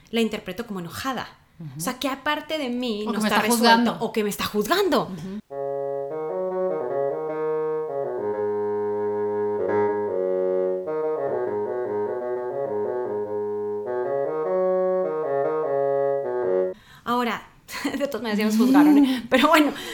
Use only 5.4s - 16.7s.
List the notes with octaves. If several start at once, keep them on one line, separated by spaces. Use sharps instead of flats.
C#3
D#3
F#3
F#3
D#3
B2
C#3
D#3
D#3
C#3
B2
G#2
G#2
F#2
G#2
G#2
F#2
D#3
D#3
C#3
G#2
B2
G#2
B2
G#2
B2
B2
B2
C#3
G#2
B2
G#2
G#2
B2
C#3
D#3
F#3
D#3
C#3
D#3
C#3
B2
F#2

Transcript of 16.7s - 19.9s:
Ahora, de todas maneras ya nos juzgaron, pero bueno,